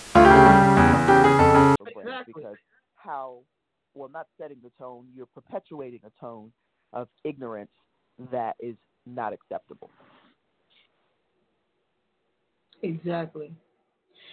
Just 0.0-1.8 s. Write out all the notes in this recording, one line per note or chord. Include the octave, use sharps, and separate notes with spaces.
D2 F4
G4
C#3
G4
G3
C#3
E2
E2
C#3 G4
C#3 G#4
F2 A4
C#3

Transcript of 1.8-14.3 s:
from brands, because how, well, not setting the tone, you're perpetuating a tone of ignorance that is not acceptable. Exactly.